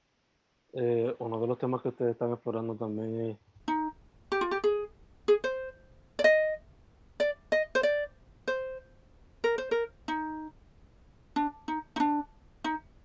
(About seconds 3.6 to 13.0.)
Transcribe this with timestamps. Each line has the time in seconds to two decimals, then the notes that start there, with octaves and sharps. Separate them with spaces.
3.68 D#4
4.32 G4
4.41 F4
4.51 G4
4.64 G#4
5.28 G#4
5.44 C5
6.19 D5
6.24 D#5
7.20 D5
7.52 D#5
7.75 C5
7.83 D5
8.48 C5
9.44 A#4
9.58 C5
9.71 A#4
10.08 D#4
11.36 D4
11.68 D#4
11.96 D#4
12.00 D4
12.64 D#4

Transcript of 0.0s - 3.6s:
Eh, uno de los temas que ustedes están explorando también es,